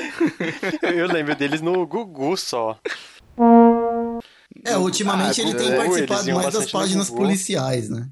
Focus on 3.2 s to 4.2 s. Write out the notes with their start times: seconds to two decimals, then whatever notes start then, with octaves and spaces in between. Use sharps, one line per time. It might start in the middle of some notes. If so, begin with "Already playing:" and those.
3.39 A#3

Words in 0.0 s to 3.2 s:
Eu lembro deles no Gugu só.